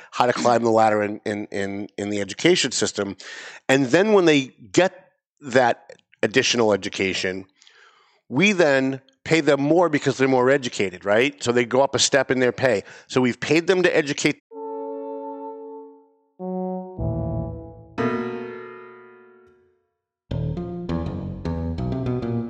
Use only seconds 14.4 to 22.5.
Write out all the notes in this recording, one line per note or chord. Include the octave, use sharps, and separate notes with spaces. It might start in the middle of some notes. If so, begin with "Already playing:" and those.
C#4 A4
F#3
A#1 D#2 A2 E3
B2 A3 A#3
D#1
F3
E2
F#1
E2
B1
C3
B2
A#2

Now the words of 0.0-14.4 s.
how to climb the ladder in, in, in, in the education system. And then when they get that additional education, we then pay them more because they're more educated, right? So they go up a step in their pay. So we've paid them to educate